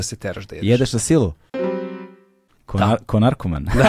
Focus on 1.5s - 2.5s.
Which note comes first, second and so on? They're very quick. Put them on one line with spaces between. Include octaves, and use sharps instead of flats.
C4 F#3 G3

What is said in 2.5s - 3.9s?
Ko, Da. nar- ko narkoman. da,